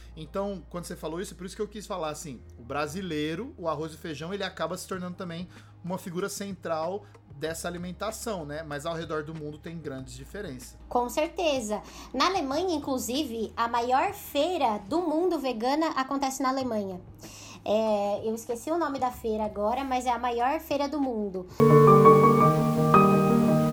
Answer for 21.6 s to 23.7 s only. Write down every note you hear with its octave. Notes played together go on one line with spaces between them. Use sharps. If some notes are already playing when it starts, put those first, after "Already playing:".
Already playing: D3 A#3 C#6
D3
G3 D6
D3 C#6
A#3 C#6
D#3 D6
A#3
D#3
G3 D#6
D#3
A#3
D#3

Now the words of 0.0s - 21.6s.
Então, quando você falou isso, é por isso que eu quis falar assim, o brasileiro, o arroz e feijão, ele acaba se tornando também uma figura central dessa alimentação, né? Mas ao redor do mundo tem grandes diferenças. Com certeza. Na Alemanha, inclusive, a maior feira do mundo vegana acontece na Alemanha. É, eu esqueci o nome da feira agora, mas é a maior feira do mundo.